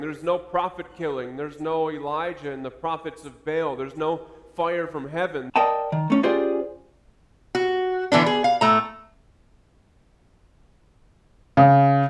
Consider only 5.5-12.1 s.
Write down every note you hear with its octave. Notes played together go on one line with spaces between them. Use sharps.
A#4 D5 D#5 G5 A5
D#3
A3 C#4
C#4 F4 G4 G#4 C5 D5
F#4
D3 E3 B3 D4
G#4
F5
A2 A3 A#5
C#3